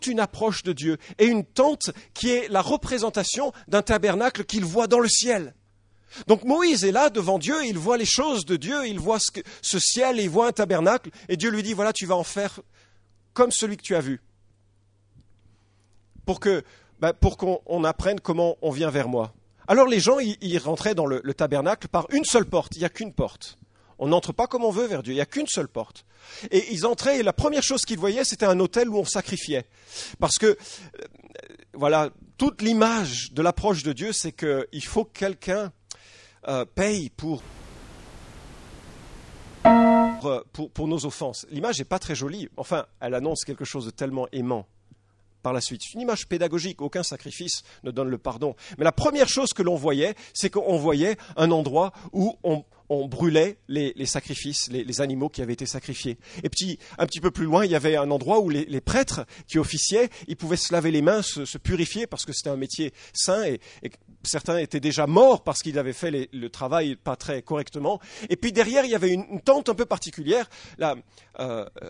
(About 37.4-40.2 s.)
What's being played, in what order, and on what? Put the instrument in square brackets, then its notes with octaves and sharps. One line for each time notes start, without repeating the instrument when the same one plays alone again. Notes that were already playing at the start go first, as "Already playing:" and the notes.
[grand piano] A#3 [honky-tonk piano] E5 A#5